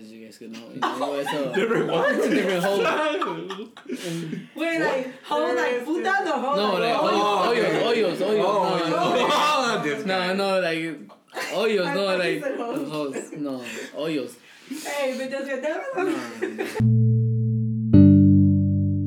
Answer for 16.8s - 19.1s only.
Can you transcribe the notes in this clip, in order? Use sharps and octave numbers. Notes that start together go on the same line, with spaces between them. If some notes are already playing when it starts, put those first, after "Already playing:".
Already playing: A#2 A3
G2 D3 G3 D4